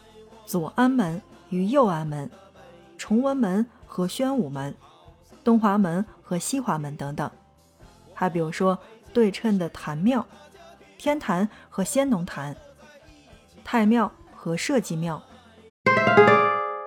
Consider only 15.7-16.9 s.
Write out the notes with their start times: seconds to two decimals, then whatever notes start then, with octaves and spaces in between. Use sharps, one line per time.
15.86 C5
15.97 E5
16.07 F5
16.17 G#4
16.27 D5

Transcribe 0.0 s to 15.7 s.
左安门与右安门，崇文门和宣武门，东华门和西华门等等。还比如说对称的坛庙，天坛和先农坛，太庙和社稷庙。